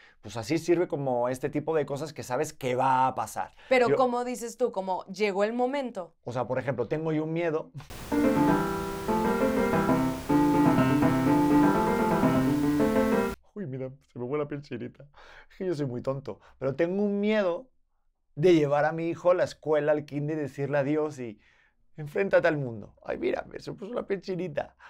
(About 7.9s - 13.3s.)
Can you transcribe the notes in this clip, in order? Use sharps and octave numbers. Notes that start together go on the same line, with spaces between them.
A#3 D4
A3 C4
D3 F3
E3 G3
F3 A3
G3 A#3
A3 C4
G3 A#3
E3 G3
C3 E3
D3 F3
D3 F3
C3 E3
C3
D3
C3 E3
D3 F3
D3 F3
E3 G3
F3 A3
G3 A#3
F3 A3
E3 G3
C3 E3
C3
D3
D3
A3 C4
A3 C4
G3 A#3